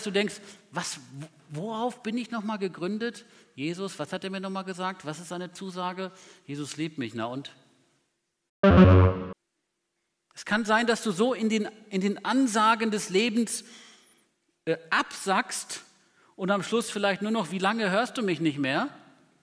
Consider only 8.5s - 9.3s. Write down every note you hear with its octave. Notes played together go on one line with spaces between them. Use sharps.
G3
F2
F#3
F#2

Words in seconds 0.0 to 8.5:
du denkst, was, worauf bin ich nochmal gegründet? Jesus, was hat er mir nochmal gesagt? Was ist seine Zusage? Jesus liebt mich, na und?